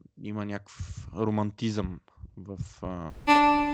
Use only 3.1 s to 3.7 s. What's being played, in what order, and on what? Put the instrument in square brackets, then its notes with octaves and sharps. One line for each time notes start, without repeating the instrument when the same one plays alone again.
[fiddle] D4